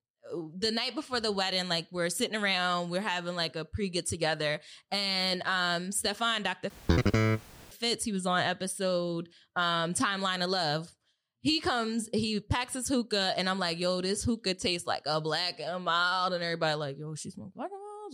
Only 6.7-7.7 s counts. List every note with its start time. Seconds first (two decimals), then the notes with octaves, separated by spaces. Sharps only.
6.89 E2
6.97 B2
7.05 G2
7.14 A2